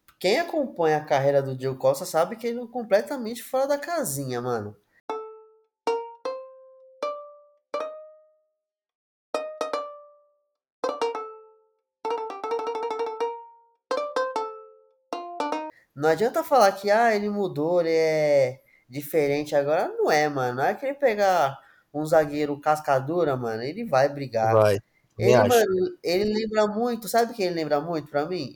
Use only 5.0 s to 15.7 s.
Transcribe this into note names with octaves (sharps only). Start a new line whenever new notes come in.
A4
A#4
C5
D5
D5
D#5
D#5
D#5
D5
C5
D5
A#4
A4
A4
A#4
A4
G4
A4
A#4
A4
A#4
A4
A#4
A4
A#4
A4
A#4
C5
D5
C5
A4
F4
D4
D#4